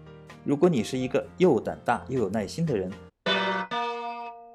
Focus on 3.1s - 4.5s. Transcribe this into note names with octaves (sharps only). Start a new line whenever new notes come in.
A#2 F#3 B4
A#3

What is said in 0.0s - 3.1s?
如果你是一个又胆大又有耐心的人，